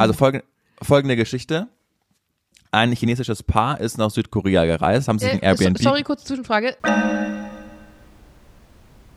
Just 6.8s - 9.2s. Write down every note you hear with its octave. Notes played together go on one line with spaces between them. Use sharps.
G#3 A3 D#4 C5 D5 G#5